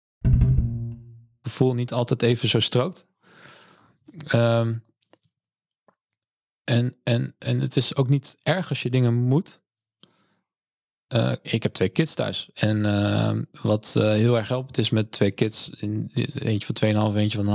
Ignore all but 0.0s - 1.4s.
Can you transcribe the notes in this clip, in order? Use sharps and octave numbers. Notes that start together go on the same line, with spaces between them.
C3
B2
C3
E2
A#2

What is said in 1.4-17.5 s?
gevoel niet altijd even zo strookt. Ehm, en, en, en het is ook niet erg als je dingen moet. Eh, ik heb twee kids thuis. En ehm, wat eh, heel erg helpt is met twee kids, eentje van 2,5, eentje van een